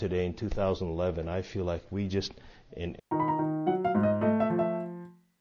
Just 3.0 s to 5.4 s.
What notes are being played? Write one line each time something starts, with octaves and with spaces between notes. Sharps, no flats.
D#3 A#5
B5
A#5
D#3
F#3 F#5
F5
G#2
D#5
A3 D#5
E5
F3
E5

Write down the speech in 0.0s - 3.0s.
today in 2011, I feel like we just, in